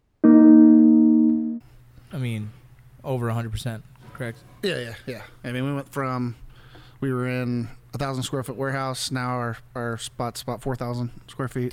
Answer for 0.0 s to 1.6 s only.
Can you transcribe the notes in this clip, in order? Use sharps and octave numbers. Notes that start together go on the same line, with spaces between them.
A#3 D#4